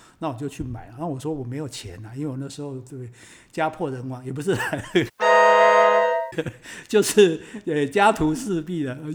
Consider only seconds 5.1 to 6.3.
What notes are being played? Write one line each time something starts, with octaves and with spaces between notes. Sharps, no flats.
G#3 B4 C5 E5 A#5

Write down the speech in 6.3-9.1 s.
就是呃家徒四壁的。